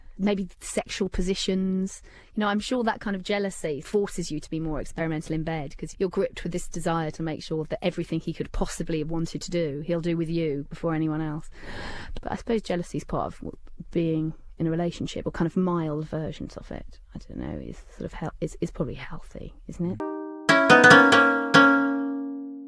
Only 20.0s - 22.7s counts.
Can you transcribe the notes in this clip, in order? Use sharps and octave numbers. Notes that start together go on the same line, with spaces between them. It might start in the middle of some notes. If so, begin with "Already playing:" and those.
Already playing: D#4 G4
C#4 E4
B3 D#4
B3
A#3 C#4
A#3 C#4
A#3 C#4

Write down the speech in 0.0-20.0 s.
maybe sexual positions. You know, I'm sure that kind of jealousy forces you to be more experimental in bed because you're gripped with this desire to make sure that everything he could possibly have wanted to do, he'll do with you before anyone else. But I suppose jealousy is part of being in a relationship or kind of mild versions of it. I don't know, is sort of he- is, is probably healthy, isn't it?